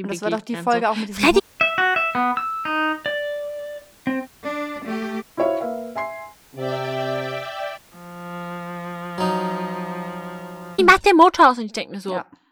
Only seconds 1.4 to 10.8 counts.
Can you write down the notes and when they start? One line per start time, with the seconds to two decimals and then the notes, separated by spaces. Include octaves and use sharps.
1.61 E5
1.78 F#4
1.96 E5
2.15 B3
2.37 E6
2.65 D#4
3.06 D5
4.07 C4
4.45 D4
4.84 A3 G4
5.37 E4 F#4 C5 C#5 E5 F5
5.60 A#3 B4 E5 F5
5.95 E5 G#5 C6 C7
6.55 C3 D5 E5 G5
7.97 F3
9.18 F#3 D#4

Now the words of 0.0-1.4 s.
Und das war doch die Folge so, auch mit diesem Freddy,